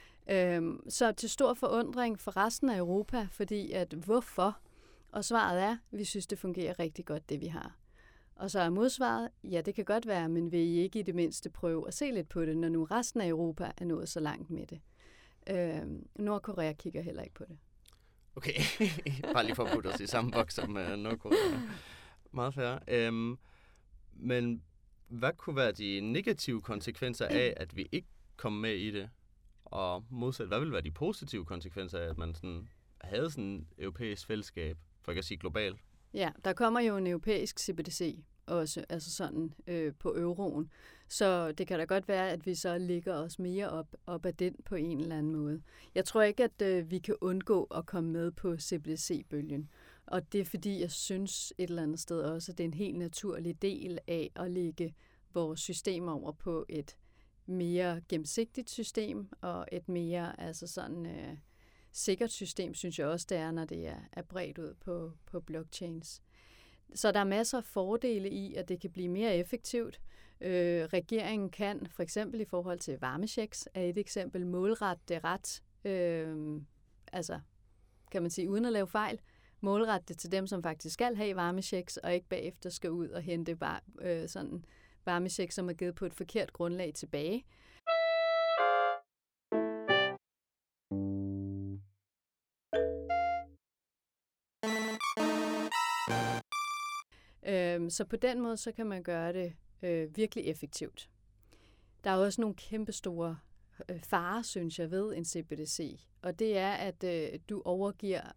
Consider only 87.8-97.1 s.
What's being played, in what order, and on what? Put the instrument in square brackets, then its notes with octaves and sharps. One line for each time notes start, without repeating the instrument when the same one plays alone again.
[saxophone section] E5
G#4 C5 D5 F5
[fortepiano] A3 E4
[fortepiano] C2 G4 [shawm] D5
[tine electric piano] G2
[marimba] D#2 A4 B4
[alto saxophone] F5
[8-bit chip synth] A3 B6
C#6 D6
A3 D#4
A#5 B5 E6
A#1 A#2 G5
D6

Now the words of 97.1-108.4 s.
Øh, så på den måde, så kan man gøre det øh, virkelig effektivt. Der er også nogle kæmpe store øh, fare, synes jeg, ved en CBDC. Og det er, at øh, du overgiver